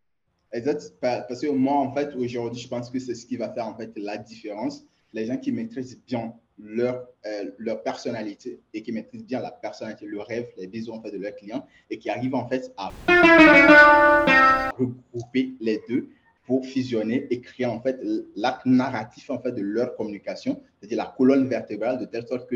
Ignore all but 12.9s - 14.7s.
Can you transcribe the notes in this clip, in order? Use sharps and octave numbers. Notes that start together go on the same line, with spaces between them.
F4
E4
D#4
D4
C#4
D4
C4